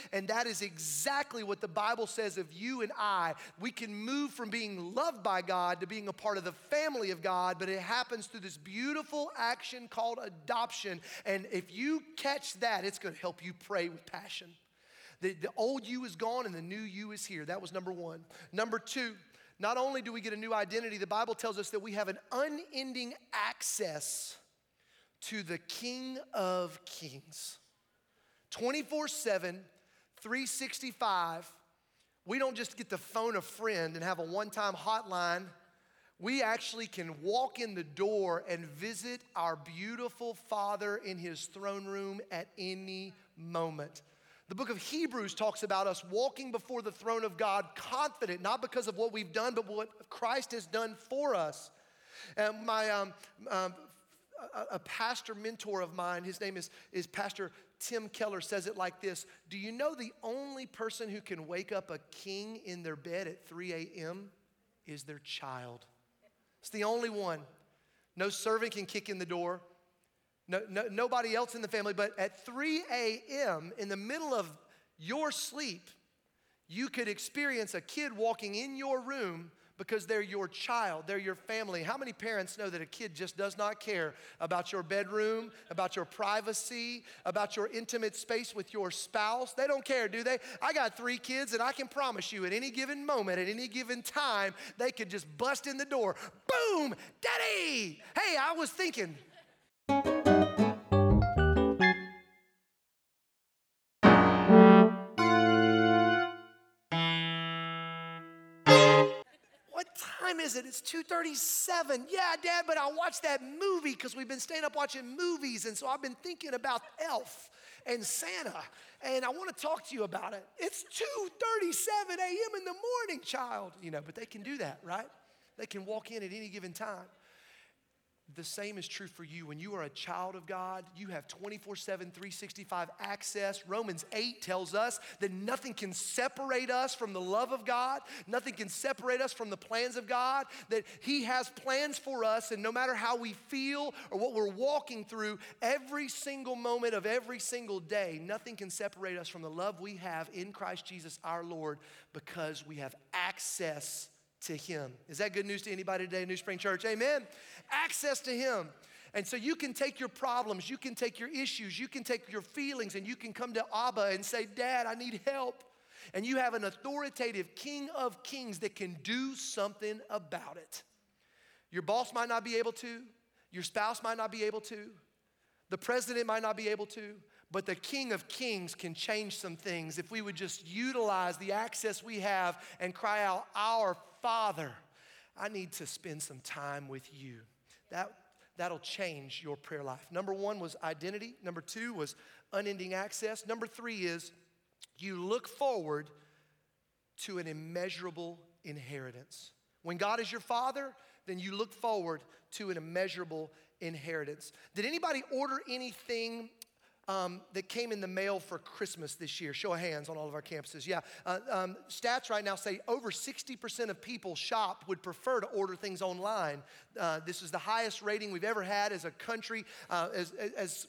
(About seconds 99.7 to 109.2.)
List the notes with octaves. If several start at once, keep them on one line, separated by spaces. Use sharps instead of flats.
C#4
B3 D#4 C5 C#5
F#2 G3 D#4 D#5 F#5
D#5
A2 A3 B3 C#4
G2 G4 C#5
G1 C2 G#2
F5
D#2 G4 F#6
A3 C#4 G4 B4
F#3 F#4 G#5 G#6 A6 C7
A#1 F#2 G#3
F#3 G3 A3
A2 F4 F#5
E3
D3 G#4 C5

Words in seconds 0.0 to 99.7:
And that is exactly what the Bible says of you and I. We can move from being loved by God to being a part of the family of God, but it happens through this beautiful action called adoption. And if you catch that, it's going to help you pray with passion. The, the old you is gone and the new you is here. That was number one. Number two, not only do we get a new identity, the Bible tells us that we have an unending access to the King of Kings. 24 7, 365. We don't just get to phone a friend and have a one time hotline. We actually can walk in the door and visit our beautiful Father in His throne room at any moment. The book of Hebrews talks about us walking before the throne of God confident, not because of what we've done, but what Christ has done for us. And my um, um, a, a pastor mentor of mine, his name is, is Pastor Tim Keller, says it like this Do you know the only person who can wake up a king in their bed at 3 a.m. is their child? It's the only one. No servant can kick in the door. No, no, nobody else in the family, but at 3 a.m., in the middle of your sleep, you could experience a kid walking in your room because they're your child, they're your family. How many parents know that a kid just does not care about your bedroom, about your privacy, about your intimate space with your spouse? They don't care, do they? I got three kids, and I can promise you at any given moment, at any given time, they could just bust in the door. Boom, daddy! Hey, I was thinking,